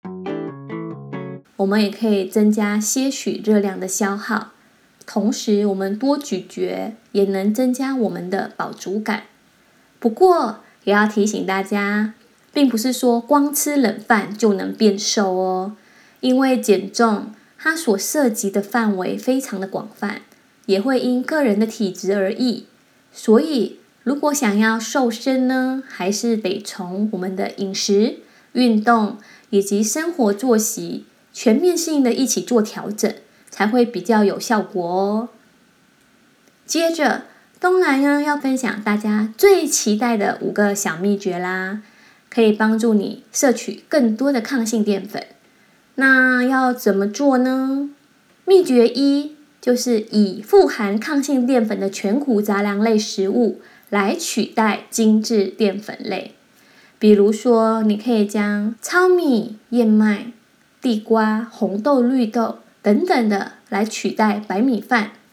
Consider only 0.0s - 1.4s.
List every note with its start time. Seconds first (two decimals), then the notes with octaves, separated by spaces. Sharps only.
0.05 F#2
0.26 E3 A3 D4 G4
0.47 C#3
0.70 E3 A3
0.91 C#2
1.13 C#3 F#3 A3 C#4